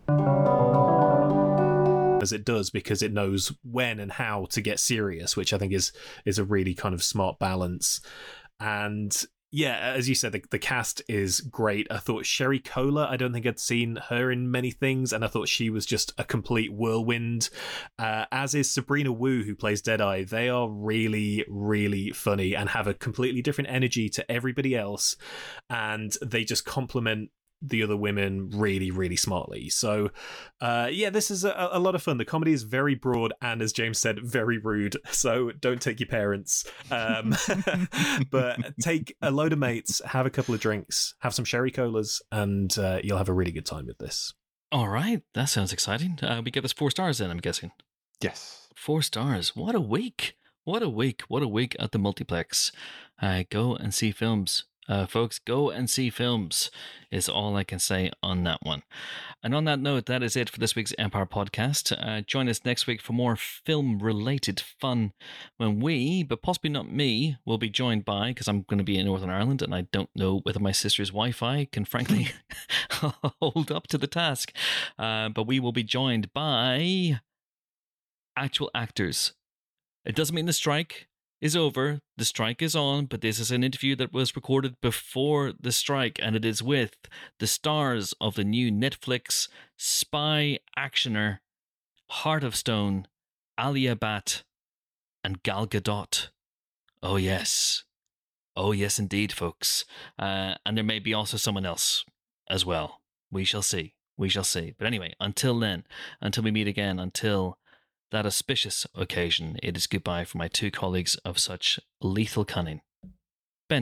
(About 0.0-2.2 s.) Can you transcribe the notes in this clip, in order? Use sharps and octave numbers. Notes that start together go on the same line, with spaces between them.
D3
G3
C#3
C#3 B3
B2
C#3 B3
E3
D3 D4
C#3
D3
G3
F#4
F#4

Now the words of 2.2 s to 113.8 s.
as it does because it knows when and how to get serious which i think is is a really kind of smart balance. And yeah, as you said, the, the cast is great. I thought Sherry Cola, I don't think I'd seen her in many things, and I thought she was just a complete whirlwind. Uh, as is Sabrina Wu, who plays Deadeye. They are really, really funny and have a completely different energy to everybody else, and they just complement the other women really, really smartly. So, uh, yeah, this is a, a lot of fun. The comedy is very broad and, as James said, very rude. So don't take your parents. Um, but take a load of mates, have a couple of drinks, have some sherry colas, and uh, you'll have a really good time with this. All right. That sounds exciting. Uh, we get this four stars then, I'm guessing. Yes. Four stars. What a week. What a week. What a week at the multiplex. Uh, go and see films. Uh, folks, go and see films is all I can say on that one. And on that note, that is it for this week's Empire podcast. Uh, join us next week for more film related fun when we, but possibly not me, will be joined by, because I'm going to be in Northern Ireland and I don't know whether my sister's Wi Fi can frankly hold up to the task. Uh, but we will be joined by actual actors. It doesn't mean the strike is over. The strike is on, but this is an interview that was recorded before the strike, and it is with the stars of the new Netflix spy actioner Heart of Stone, Alia Bhatt, and Gal Gadot. Oh, yes. Oh, yes, indeed, folks. Uh, and there may be also someone else as well. We shall see. We shall see. But anyway, until then, until we meet again, until that auspicious occasion, it is goodbye for my two colleagues of such lethal cunning. Ben